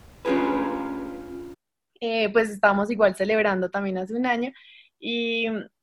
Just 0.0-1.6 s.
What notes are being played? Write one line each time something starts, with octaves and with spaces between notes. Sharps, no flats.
C#4 D4 F4 G4 G#4 B4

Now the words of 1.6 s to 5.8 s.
eh, pues estábamos igual celebrando también hace un año. Y